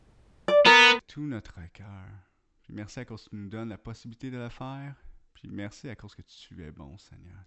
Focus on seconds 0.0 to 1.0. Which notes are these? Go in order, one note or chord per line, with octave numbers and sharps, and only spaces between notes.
D5
B3 A#4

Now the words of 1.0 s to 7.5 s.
tout notre cœur. Puis merci à cause que tu nous donnes la possibilité de le faire. Puis merci à cause que tu es bon, Seigneur.